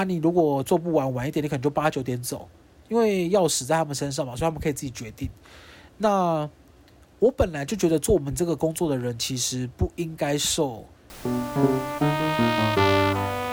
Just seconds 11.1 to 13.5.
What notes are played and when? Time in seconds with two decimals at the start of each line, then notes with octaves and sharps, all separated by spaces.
11.25 B2 D4
11.56 C#3
11.63 C3
12.00 D3 D#4
12.20 D#3
12.38 A#2
12.58 A2
12.76 G2 D4
13.15 B3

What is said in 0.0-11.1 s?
你如果做不完晚一点，你可能就八九点走，因为钥匙在他们身上嘛，所以他们可以自己决定。那我本来就觉得做我们这个工作的人，其实不应该受